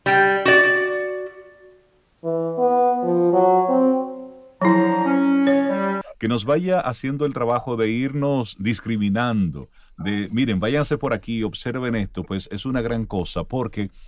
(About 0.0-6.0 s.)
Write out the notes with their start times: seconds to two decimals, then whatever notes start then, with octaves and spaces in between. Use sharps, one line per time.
0.06 G3 G5
0.45 F#4 D5
2.24 E3
2.58 B3
3.03 F3
3.32 F#3
3.69 C4
4.62 D3 F3 F#3 E4 A#5
5.05 C#4
5.47 C#5
5.68 G3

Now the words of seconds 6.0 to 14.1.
que nos vaya haciendo el trabajo de irnos discriminando, de, miren, váyanse por aquí, observen esto, pues es una gran cosa porque